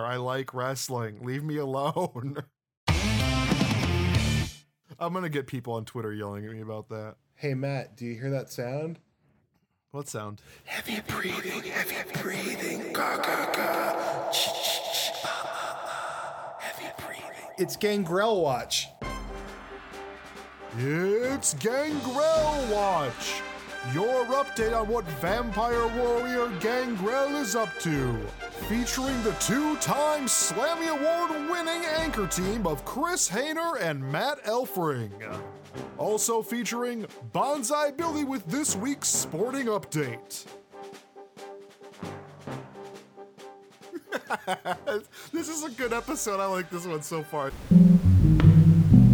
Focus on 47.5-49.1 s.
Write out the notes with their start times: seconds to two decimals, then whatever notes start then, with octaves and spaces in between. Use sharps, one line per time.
47.71 F3 G3
48.05 F#2
48.19 A1 D#3
48.43 G2 D#3 E3
48.91 A1 B2 G3 B3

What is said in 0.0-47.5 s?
I like wrestling. Leave me alone. I'm gonna get people on Twitter yelling at me about that. Hey, Matt, do you hear that sound? What sound? Heavy breathing, heavy breathing. It's Gangrel Watch. It's Gangrel Watch! Your update on what Vampire Warrior Gangrel is up to. Featuring the two time Slammy Award winning anchor team of Chris Hayner and Matt Elfring. Also featuring Bonsai Billy with this week's sporting update. this is a good episode. I like this one so far.